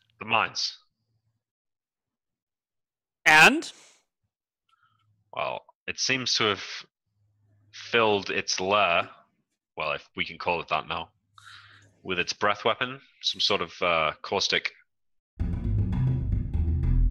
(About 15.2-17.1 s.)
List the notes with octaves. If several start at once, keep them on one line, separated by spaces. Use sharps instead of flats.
F2
A#2
G#1
F#2
C3
D#2
G#1
D3
E2
C3
E1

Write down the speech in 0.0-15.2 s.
The mines. And Well, it seems to have filled its lair, well, if we can call it that now, with its breath weapon, some sort of uh, caustic